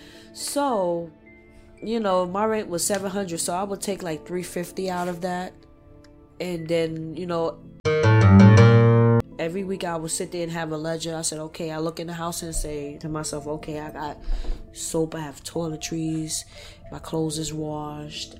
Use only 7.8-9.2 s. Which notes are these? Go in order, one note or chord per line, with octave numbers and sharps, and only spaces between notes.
D#3
A2
G2
A2
A#2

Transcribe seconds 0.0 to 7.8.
So you know my rent was 700 so i would take like 350 out of that. And then you know